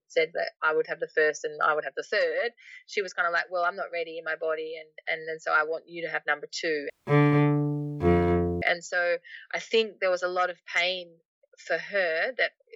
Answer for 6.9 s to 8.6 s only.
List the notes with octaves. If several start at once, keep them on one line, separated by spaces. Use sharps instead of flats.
D3
F2